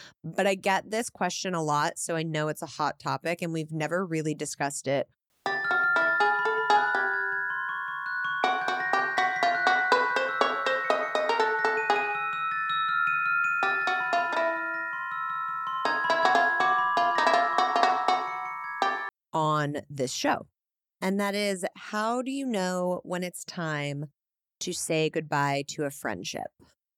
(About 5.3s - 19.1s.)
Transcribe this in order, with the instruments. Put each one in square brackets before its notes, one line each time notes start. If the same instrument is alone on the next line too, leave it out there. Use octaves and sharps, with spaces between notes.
[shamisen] G4 [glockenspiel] A6
[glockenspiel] F6
[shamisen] F#4
[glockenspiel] F6
[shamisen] E4
[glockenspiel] A6
[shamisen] G#4 [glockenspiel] B5
[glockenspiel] B5
[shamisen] A4
[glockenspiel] B5
[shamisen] G#4
[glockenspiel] F#6
[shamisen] G4 [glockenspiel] G#6
[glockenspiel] G#6
G#6
C6
C#6
C#6
F#6
C#6
[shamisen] F#4 [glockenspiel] D7
[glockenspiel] G6
[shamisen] F#4
[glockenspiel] A#6
[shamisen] G4
[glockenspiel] G6
[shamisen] F#4 [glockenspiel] B6
[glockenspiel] B6
[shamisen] F4
[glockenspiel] F#6
[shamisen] F#4
[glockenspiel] B6
[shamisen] B4 [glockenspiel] C#6
[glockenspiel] G6
[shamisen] C5
[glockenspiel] E6
[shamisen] C#5
[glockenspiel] E6
[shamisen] C5 [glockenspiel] A#6
[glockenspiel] C#7
[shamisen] D#5
[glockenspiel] C#7
[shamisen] D#5
[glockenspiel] A#6
[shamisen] A#4
[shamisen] A4 [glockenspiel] F#6
[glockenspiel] A#6
[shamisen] A4
[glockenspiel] D#7
[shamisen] G#4
[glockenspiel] D#7
E6
E6
A6
E6
F6
D#7
F6
D#7
[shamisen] G4 [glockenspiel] A6
[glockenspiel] A6
[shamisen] F#4
[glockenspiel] B5
[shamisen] F4
[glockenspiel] B5
[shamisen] D#4
[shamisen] E4 [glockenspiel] A#6
[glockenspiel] F6
A#6
C6
E6
E6
E6
C6
[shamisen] D#4 [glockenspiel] G#6
[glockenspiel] B5
[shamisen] E4
[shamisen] F#4 [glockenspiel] G#6
[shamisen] F4
[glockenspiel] G#6
[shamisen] F#4 [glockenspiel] D6
[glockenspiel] B5
[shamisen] F4 [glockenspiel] B5
[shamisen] D#4 [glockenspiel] A#6
[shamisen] E4
[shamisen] F4 [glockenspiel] E6
[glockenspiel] C#6
[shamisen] F#4
[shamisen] F4 [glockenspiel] A#5
[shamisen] F#4
[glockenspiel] E6
[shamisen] F#4 [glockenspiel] C#7
[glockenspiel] C#7
C#7
G#6
[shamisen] G4 [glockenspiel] A6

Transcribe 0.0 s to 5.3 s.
But I get this question a lot. So I know it's a hot topic, and we've never really discussed it